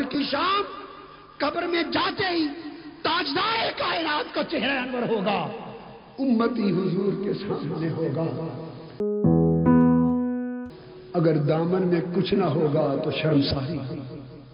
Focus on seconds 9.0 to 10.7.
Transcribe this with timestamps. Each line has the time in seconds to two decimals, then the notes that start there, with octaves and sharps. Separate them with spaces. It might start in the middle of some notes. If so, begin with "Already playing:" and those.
Already playing: G#3
9.24 E2
9.66 B3